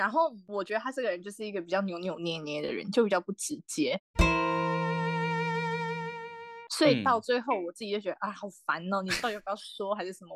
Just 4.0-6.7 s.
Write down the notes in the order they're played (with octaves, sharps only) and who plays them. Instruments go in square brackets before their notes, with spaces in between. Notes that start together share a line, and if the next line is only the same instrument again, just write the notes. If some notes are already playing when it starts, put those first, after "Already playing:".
[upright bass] E3 [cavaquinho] E4 C5 [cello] A#4